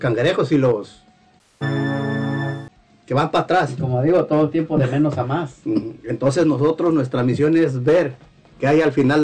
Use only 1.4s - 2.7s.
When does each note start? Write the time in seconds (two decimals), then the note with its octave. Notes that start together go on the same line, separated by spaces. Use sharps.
1.61 A2 C#3 A6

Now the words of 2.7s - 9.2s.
que van para atrás. Como digo, todo el tiempo de menos a más. Entonces nosotros nuestra misión es ver qué hay al final